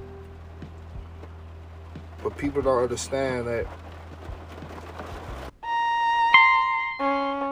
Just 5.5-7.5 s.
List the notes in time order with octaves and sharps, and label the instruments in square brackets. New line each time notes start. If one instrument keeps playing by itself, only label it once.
[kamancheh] A#5
[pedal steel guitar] C6
[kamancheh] C#4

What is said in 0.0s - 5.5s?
But people don't understand that